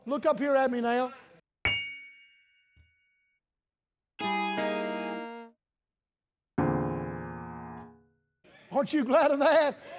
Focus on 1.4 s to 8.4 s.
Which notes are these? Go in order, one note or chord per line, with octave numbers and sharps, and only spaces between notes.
C#7 F7
G3 E4 G#4
A#3 D#4
E2 A#2 D3 C4